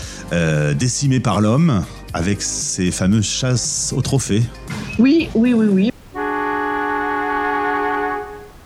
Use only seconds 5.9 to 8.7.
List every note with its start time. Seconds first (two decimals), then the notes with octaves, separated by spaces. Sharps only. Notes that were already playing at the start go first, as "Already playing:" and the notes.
6.14 D4 F#4 G#4